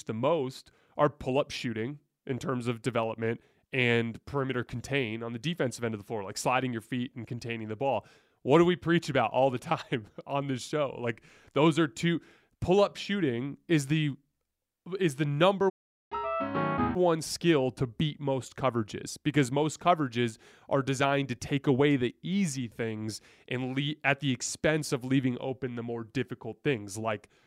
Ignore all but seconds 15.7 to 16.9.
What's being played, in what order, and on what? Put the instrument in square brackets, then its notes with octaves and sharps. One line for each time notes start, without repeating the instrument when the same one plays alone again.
[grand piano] G#4 A#5 E6
[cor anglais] E5 [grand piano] D6
[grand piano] G#2 C#4
[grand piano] D#3 F#3 A3 [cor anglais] C#4
[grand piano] E2 A2 C3 [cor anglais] G#4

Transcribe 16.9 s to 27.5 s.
one skill to beat most coverages because most coverages are designed to take away the easy things and le- at the expense of leaving open the more difficult things like